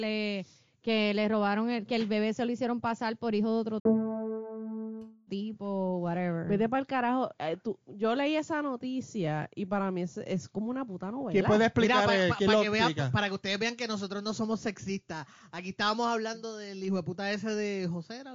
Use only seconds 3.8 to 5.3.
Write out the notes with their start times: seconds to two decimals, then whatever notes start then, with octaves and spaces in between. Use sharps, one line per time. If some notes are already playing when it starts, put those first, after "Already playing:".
3.85 A3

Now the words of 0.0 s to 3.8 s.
le que le robaron el que el bebé se lo hicieron pasar por hijo de otro